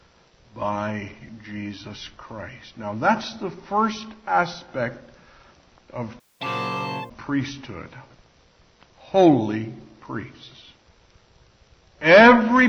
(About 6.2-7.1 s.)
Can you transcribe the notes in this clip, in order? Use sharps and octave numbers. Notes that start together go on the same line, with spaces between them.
A#2 C#3 F#3 C5 A5 D6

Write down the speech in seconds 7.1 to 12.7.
priesthood. Holy priests. Every